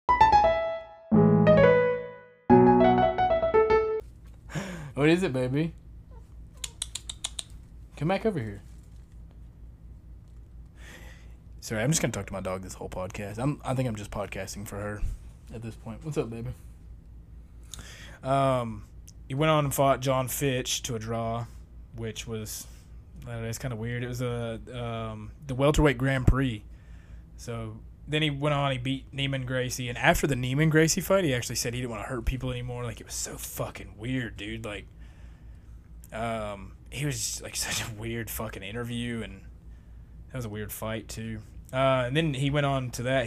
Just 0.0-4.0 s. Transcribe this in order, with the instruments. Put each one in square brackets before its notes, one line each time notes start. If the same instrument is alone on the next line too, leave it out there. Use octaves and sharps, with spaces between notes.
[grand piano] B5
A5
G#5
E5
A2 E3 G#3
D#5
C#5
B4
B2 F#3 G#5
G#5
E5
F#5
F#5
E5
F#5
E5
E5
A4
A4